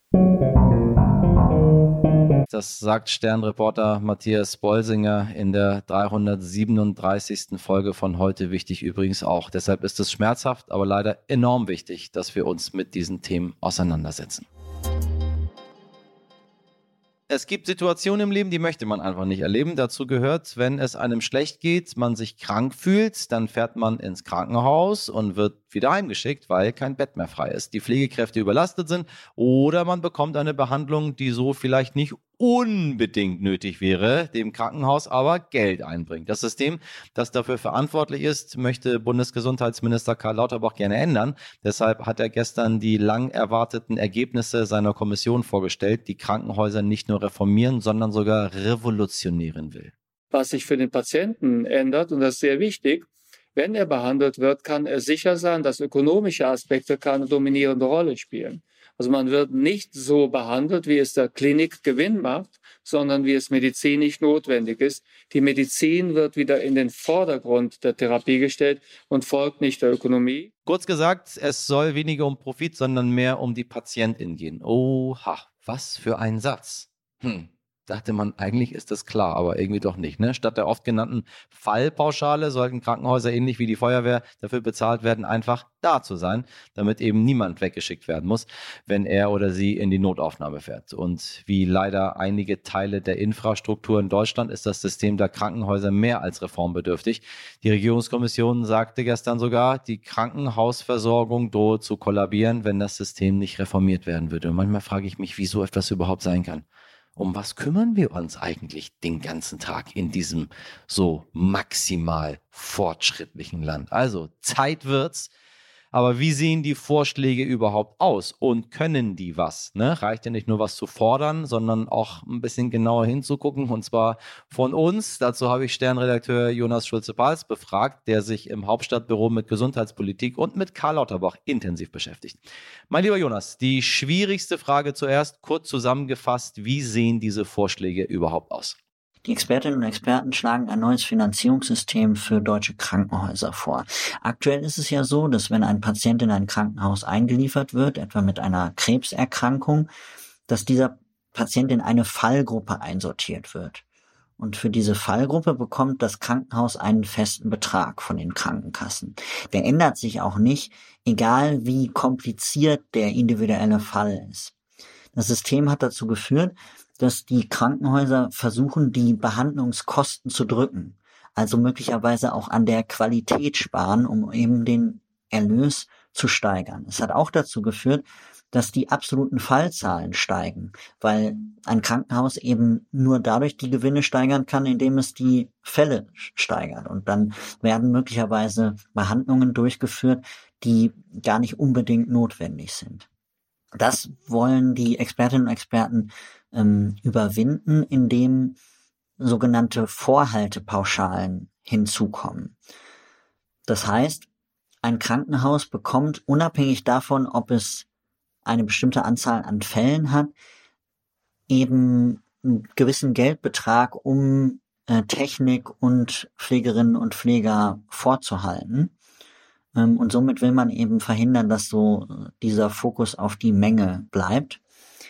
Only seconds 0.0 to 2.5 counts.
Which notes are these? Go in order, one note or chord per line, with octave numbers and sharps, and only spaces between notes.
F#3
C3
B1
A#2
G1
F3
E1
D#3
D#3
C#3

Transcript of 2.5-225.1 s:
Das sagt Sternreporter Matthias Bolsinger in der 337. Folge von heute wichtig übrigens auch. Deshalb ist es schmerzhaft, aber leider enorm wichtig, dass wir uns mit diesen Themen auseinandersetzen. Es gibt Situationen im Leben, die möchte man einfach nicht erleben. Dazu gehört, wenn es einem schlecht geht, man sich krank fühlt, dann fährt man ins Krankenhaus und wird wieder heimgeschickt, weil kein Bett mehr frei ist, die Pflegekräfte überlastet sind oder man bekommt eine Behandlung, die so vielleicht nicht unbedingt nötig wäre, dem Krankenhaus aber Geld einbringt. Das System, das dafür verantwortlich ist, möchte Bundesgesundheitsminister Karl Lauterbach gerne ändern. Deshalb hat er gestern die lang erwarteten Ergebnisse seiner Kommission vorgestellt, die Krankenhäuser nicht nur reformieren, sondern sogar revolutionieren will. Was sich für den Patienten ändert, und das ist sehr wichtig, wenn er behandelt wird, kann er sicher sein, dass ökonomische Aspekte keine dominierende Rolle spielen. Also man wird nicht so behandelt, wie es der Klinik Gewinn macht, sondern wie es medizinisch notwendig ist. Die Medizin wird wieder in den Vordergrund der Therapie gestellt und folgt nicht der Ökonomie. Kurz gesagt, es soll weniger um Profit, sondern mehr um die Patientin gehen. Oha, was für ein Satz. Hm dachte man, eigentlich ist das klar, aber irgendwie doch nicht. Ne? Statt der oft genannten Fallpauschale sollten Krankenhäuser ähnlich wie die Feuerwehr dafür bezahlt werden, einfach da zu sein, damit eben niemand weggeschickt werden muss, wenn er oder sie in die Notaufnahme fährt. Und wie leider einige Teile der Infrastruktur in Deutschland ist das System der Krankenhäuser mehr als reformbedürftig. Die Regierungskommission sagte gestern sogar, die Krankenhausversorgung drohe zu kollabieren, wenn das System nicht reformiert werden würde. Und manchmal frage ich mich, wieso etwas überhaupt sein kann um was kümmern wir uns eigentlich den ganzen Tag in diesem so maximal fortschrittlichen Land? Also Zeit wird's, aber wie sehen die Vorschläge überhaupt aus und können die was? Ne? Reicht ja nicht nur was zu fordern, sondern auch ein bisschen genauer hinzugucken und zwar von uns. Dazu habe ich Sternredakteur Jonas Schulze-Pals befragt, der sich im Hauptstadtbüro mit Gesundheitspolitik und mit Karl Lauterbach intensiv beschäftigt. Mein lieber Jonas, die schwierigste Frage zuerst, kurz zusammengefasst, wie sehen diese Vorschläge überhaupt aus? Die Expertinnen und Experten schlagen ein neues Finanzierungssystem für deutsche Krankenhäuser vor. Aktuell ist es ja so, dass wenn ein Patient in ein Krankenhaus eingeliefert wird, etwa mit einer Krebserkrankung, dass dieser Patient in eine Fallgruppe einsortiert wird. Und für diese Fallgruppe bekommt das Krankenhaus einen festen Betrag von den Krankenkassen. Der ändert sich auch nicht, egal wie kompliziert der individuelle Fall ist. Das System hat dazu geführt, dass die Krankenhäuser versuchen, die Behandlungskosten zu drücken. Also möglicherweise auch an der Qualität sparen, um eben den Erlös zu steigern. Es hat auch dazu geführt, dass die absoluten Fallzahlen steigen, weil ein Krankenhaus eben nur dadurch die Gewinne steigern kann, indem es die Fälle steigert. Und dann werden möglicherweise Behandlungen durchgeführt, die gar nicht unbedingt notwendig sind. Das wollen die Expertinnen und Experten ähm, überwinden, indem sogenannte Vorhaltepauschalen hinzukommen. Das heißt, ein Krankenhaus bekommt unabhängig davon, ob es eine bestimmte Anzahl an Fällen hat, eben einen gewissen Geldbetrag, um äh, Technik und Pflegerinnen und Pfleger vorzuhalten. Ähm, und somit will man eben verhindern, dass so dieser Fokus auf die Menge bleibt.